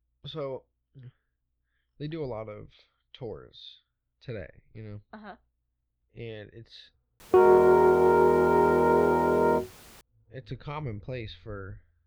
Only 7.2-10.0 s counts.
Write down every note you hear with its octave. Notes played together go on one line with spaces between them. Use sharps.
E2 G#3 F#4 A#4